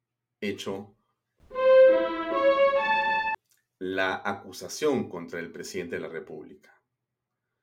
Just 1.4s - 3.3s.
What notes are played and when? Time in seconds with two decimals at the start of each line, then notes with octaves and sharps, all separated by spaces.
1.55 C5
1.92 E4
2.35 C#5
2.80 A5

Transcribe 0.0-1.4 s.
hecho